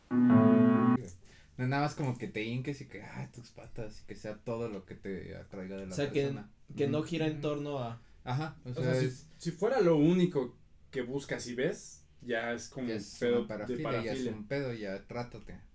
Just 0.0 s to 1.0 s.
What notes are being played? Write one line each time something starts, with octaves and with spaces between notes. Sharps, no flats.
B2
A2
B2
B2